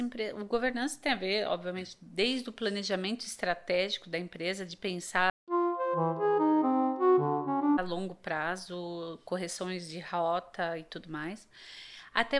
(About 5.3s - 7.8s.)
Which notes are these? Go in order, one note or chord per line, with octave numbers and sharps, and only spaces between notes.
F4
C5
E3
G#4
D#4
C4
F#4
D3
C#4
D4